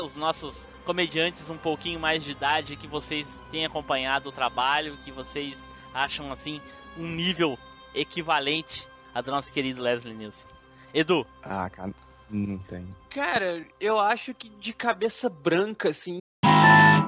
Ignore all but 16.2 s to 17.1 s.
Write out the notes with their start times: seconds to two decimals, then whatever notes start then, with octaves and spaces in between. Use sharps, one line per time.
16.44 D#3 G#3 A#3 C4 F4 B5 E6 A#6
16.63 E4 C#5 A5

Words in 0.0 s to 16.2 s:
Os nossos comediantes um pouquinho mais de idade que vocês têm acompanhado o trabalho, que vocês acham assim um nível equivalente a do nosso querido Leslie Nielsen? Edu, Ah, cara, não tem. Cara, eu acho que de cabeça branca, assim,